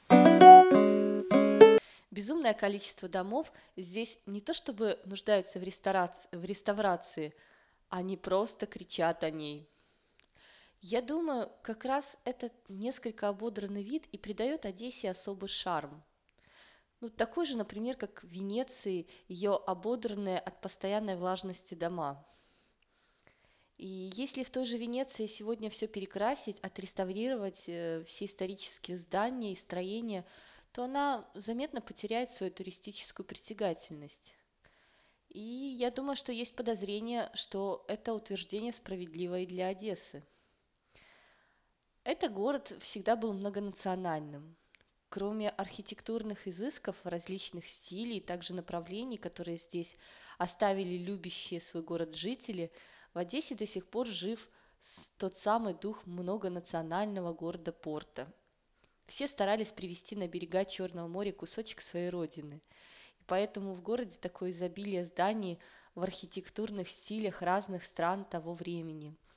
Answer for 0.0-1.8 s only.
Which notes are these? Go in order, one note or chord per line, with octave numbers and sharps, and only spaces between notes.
F#3 B3 D4
E4
F#4
G#3 C#4
G#3 C#4
A4